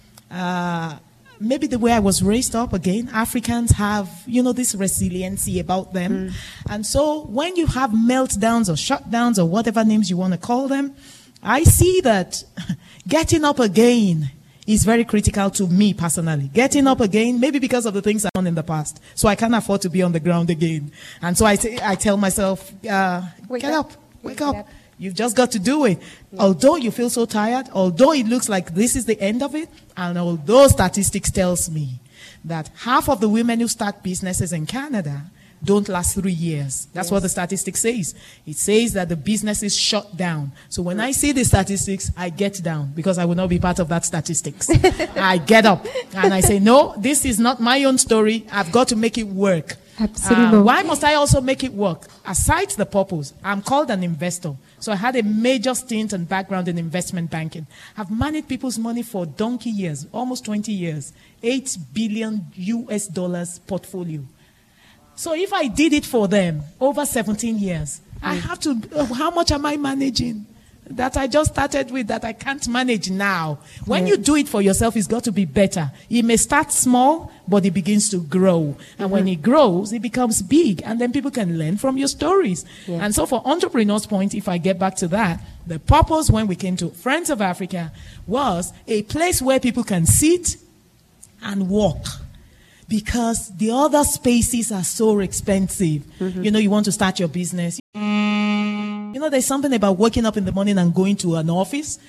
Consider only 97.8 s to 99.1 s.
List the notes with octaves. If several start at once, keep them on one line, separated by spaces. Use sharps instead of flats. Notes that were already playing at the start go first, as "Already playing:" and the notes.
G#3